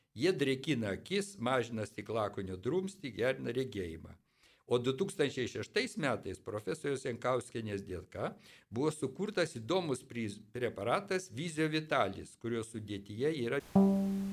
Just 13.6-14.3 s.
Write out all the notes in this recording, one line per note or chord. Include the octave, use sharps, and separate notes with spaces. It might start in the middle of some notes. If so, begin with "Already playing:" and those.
G3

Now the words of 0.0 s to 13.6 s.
Jie drėkina akis, mažina stiklakonio drumstį, gerina regėjimą. O 2006 metais profesorius Jankauskenės dėka buvo sukurtas įdomus preparatas Vizio Vitalis, kurio sudėtyje yra